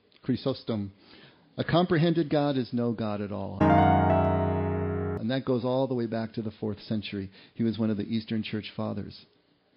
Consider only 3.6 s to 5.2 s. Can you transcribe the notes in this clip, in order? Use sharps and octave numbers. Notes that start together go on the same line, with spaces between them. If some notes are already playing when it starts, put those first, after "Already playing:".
Already playing: F#2 D#3 G#3
F5
F#5
E5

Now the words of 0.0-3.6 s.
Chrysostom. A comprehended God is no God at all.